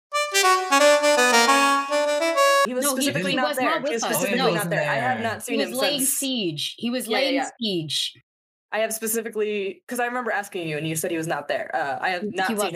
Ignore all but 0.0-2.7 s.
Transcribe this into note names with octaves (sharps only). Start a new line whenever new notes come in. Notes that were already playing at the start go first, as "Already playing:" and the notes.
D5
G4
F#4
C#4
D4
D4
B3
A#3
C#4
D4
D4
E4
C#5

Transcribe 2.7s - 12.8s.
He was No, specifically he not was there. not with he was us. Oh, he not wasn't there. I have there. not He seen was him laying since. siege. He was Yeah, yeah, laying yeah. siege. I have specifically because I remember asking you, and you said he was not there. Uh, I have He not seen wasn't.